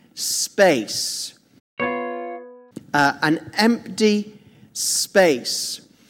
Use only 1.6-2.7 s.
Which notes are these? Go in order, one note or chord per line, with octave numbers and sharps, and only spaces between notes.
B3 F4 C#5 G#6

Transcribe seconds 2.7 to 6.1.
Uh, an empty space.